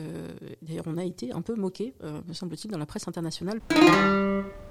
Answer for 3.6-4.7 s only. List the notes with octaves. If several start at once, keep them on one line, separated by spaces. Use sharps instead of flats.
E4
D#4
F4
F3
G3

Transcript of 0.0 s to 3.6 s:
Euh, d'ailleurs, on a été un peu moqué, euh, me semble-t-il, dans la presse internationale